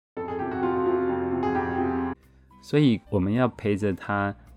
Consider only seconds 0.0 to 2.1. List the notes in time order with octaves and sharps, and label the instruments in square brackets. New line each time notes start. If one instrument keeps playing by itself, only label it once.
[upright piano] F2 A4
G#4
C3 F3 G4
F#4
F2 F4
C3 F3
F2
C3 F3
G#4
F2 G4
C3 F3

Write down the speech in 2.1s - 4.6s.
所以我们要陪着他，